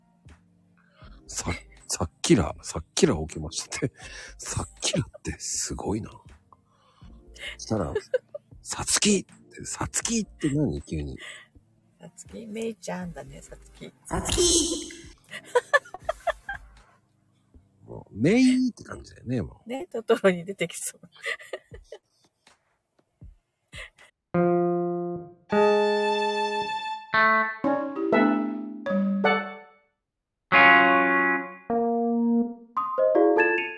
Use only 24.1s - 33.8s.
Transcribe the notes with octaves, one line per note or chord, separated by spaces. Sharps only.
F3
G#3 A5
A3
C#4 D#4 D5
E4 G4
A3 B3 D4 A4 B4 E5
G3 C#5
A4 D5 F#5
F#3 C#4 F4
A#3
C6 D#6
C5 D#5
E4 F#4 G#4 D5 F5
F4 A4 A5 G#6 A6 E7
C#7 D#7 F7